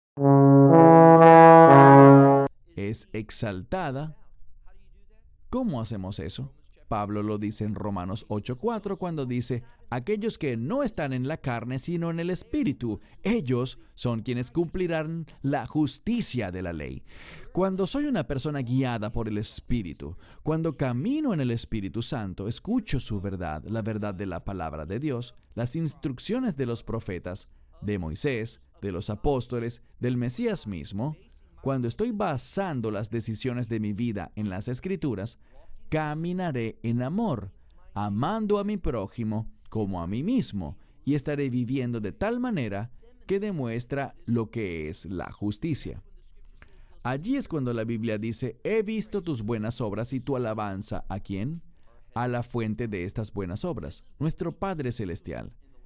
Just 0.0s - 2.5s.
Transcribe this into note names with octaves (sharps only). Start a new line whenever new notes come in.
C#3
E3
E3
C#3